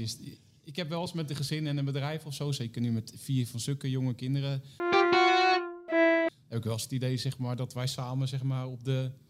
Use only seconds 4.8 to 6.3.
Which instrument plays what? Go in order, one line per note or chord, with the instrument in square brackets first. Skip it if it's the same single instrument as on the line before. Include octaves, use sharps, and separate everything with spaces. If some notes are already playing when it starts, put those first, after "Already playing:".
Already playing: [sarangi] F4
[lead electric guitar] G4
F#4
[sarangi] E4